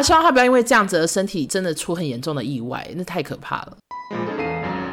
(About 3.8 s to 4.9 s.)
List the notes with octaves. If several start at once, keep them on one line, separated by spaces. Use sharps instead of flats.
B5
A#2 F3 G#3
C#4 D#4 G#4 A4
E2 A4 F5 C7 D#7
G#1 F#2 F#3